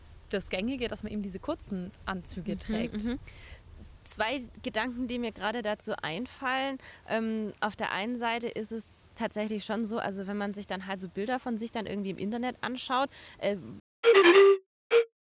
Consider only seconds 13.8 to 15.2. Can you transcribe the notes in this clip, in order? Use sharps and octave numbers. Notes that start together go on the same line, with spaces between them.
A#4
G4
F4
G4
A#4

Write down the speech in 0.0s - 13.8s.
das Gängige, dass man eben diese kurzen Anzüge trägt. zwei Gedanken, die mir gerade dazu einfallen. Ähm, auf der einen Seite ist es tatsächlich schon so, also wenn man sich dann halt so Bilder von sich dann irgendwie im Internet anschaut, äh,